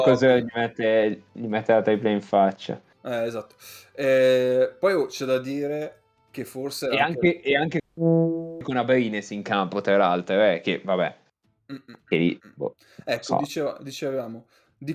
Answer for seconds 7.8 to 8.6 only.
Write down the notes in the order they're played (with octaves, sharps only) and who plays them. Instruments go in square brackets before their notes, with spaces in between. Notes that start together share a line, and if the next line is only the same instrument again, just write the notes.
[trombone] E3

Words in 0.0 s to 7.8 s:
no, così gli mette, gli mette la tripla in faccia. Eh, esatto. Eh, poi oh, c'è da dire che forse... E anche, e anche